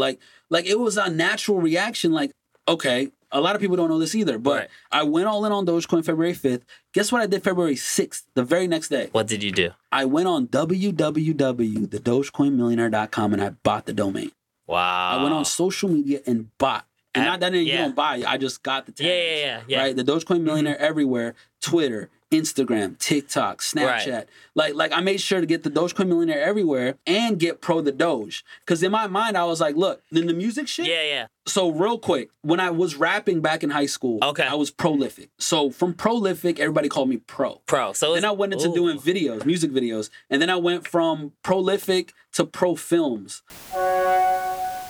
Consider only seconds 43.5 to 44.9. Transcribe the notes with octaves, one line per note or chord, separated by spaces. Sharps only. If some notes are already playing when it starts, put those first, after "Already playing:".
F#4 C#5 F#5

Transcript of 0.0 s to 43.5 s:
Like like it was a natural reaction. Like okay. A lot of people don't know this either, but Right. I went all in on Dogecoin February 5th. Guess what I did February 6th, the very next day? What did you do? I went on www.thedogecoinmillionaire.com and I bought the domain. Wow. I went on social media and bought. And App- not that you don't buy, I just got the tags. Yeah, yeah, yeah, yeah. Right? The Dogecoin millionaire mm-hmm. everywhere, Twitter, Instagram, TikTok, Snapchat. Right. Like, like I made sure to get the Dogecoin millionaire everywhere and get pro the Doge. Cause in my mind, I was like, look, then the music shit. Yeah, yeah. So real quick, when I was rapping back in high school, Okay. I was prolific. So from prolific, everybody called me pro. Pro. So Then I went into Ooh. doing videos, music videos, and then I went from prolific to pro films.